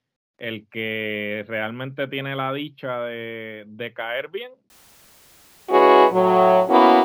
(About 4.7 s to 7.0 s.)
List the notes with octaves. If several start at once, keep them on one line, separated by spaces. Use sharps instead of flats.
G#3 C#4 E4 F#4 G#4 B4
A2 F#3
A#3 B3 C#4 E4 F#4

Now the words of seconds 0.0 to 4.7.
el que realmente tiene la dicha de, caer bien,